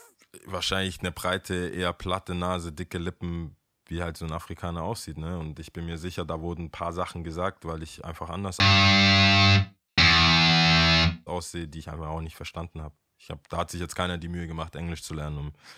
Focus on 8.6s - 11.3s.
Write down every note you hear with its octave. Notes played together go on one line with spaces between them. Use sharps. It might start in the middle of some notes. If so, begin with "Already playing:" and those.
Already playing: G2
E2